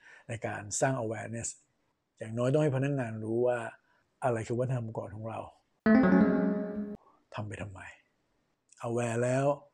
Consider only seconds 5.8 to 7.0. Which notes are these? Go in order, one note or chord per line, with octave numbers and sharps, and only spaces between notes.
A3
C4
F#3
C#4
G#3